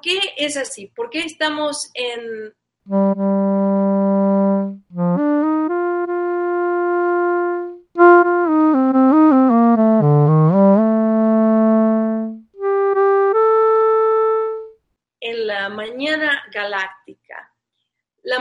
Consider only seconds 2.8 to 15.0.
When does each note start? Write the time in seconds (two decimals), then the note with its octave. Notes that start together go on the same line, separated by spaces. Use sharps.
2.89 G3
3.14 G3
4.93 F3
5.18 D4
5.43 D#4
5.69 F4
6.07 F4
7.98 F4
8.24 F4
8.49 D#4
8.74 C4
8.93 C4
9.12 D#4
9.32 C4
9.51 A#3
9.77 A3
10.02 D3
10.28 D#3
10.53 G3
10.79 A3
12.56 G4
12.95 G4
13.33 A4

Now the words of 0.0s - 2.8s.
qué es así? ¿Por qué estamos en